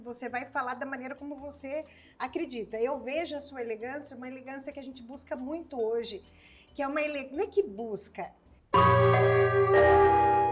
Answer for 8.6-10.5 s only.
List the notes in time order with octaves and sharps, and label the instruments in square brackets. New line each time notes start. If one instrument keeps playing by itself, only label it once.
[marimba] F#2 A#2 F3 [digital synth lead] G4 [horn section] C#5 [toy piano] B5 C#6 D#6
[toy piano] D#5 F#5 D6
[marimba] E2 A#6 [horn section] G2 A#3 G#5 [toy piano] D5 F5